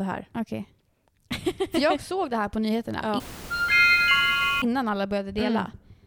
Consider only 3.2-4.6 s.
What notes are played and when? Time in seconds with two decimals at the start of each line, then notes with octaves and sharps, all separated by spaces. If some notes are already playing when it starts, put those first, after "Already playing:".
3.51 F6
3.68 F6 G#6 C7 D#7
4.08 C#6 F7 F#7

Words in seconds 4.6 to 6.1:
innan alla började dela. Mm.